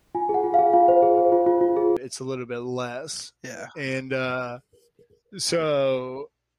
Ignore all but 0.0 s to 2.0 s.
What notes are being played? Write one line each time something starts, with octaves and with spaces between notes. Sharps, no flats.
F4 G#5
G#4
F#5
F4
G#4 F5
F4 F5
C5
G#4
C5
F4
F4
F4
G#4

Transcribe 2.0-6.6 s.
it's a little bit less. Yeah. And uh, so